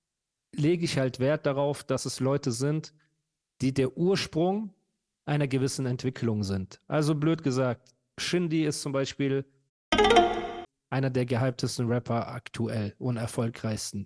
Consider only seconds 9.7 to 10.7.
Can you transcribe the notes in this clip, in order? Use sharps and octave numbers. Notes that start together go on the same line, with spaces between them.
D#4
G#4
G4
A#4
F4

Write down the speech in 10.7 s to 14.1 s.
einer der gehyptesten Rapper aktuell und erfolgreichsten.